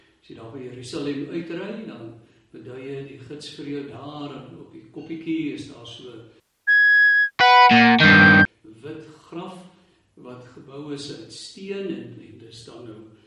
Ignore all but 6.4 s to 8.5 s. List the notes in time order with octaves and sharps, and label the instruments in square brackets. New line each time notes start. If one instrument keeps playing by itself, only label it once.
[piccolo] G#6
[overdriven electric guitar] B4 [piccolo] F#5
[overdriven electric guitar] A#2
[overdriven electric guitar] G2 D#3 [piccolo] G6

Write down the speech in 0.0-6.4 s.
as jy daar by Jerusalem uitry, dan bedui jy die gids vir jou daar en op die koppietjie is daar so